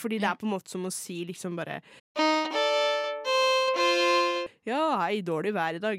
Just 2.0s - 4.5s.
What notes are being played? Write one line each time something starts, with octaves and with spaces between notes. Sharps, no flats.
D#4
A4 D5
C5
F4 C5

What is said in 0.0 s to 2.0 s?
Fordi det er på en måte som å si liksom bare